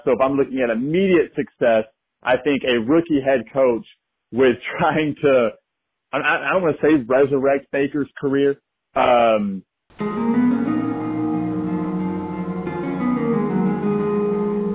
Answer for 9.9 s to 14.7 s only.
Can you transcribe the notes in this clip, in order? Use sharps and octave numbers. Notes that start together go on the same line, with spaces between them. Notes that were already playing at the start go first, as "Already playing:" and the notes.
F3 G#3
A#2 A#3
F3 B3
A#2 C#4
F3 D#4
A#2
F3
A#2
F3
F#2
F3
F#2
F3
F#2
F3
F#2
D#3 F4
F#2 C#4
D#3 B3
F#2 A#3
D#3 G#3
F#2 F#3
D#3 G#3
F#2 G#3
F3 G#3
F#2
F3
F#2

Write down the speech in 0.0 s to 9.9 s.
So if I'm looking at immediate success, I think a rookie head coach with trying to, I, I don't want to say resurrect Baker's career, um,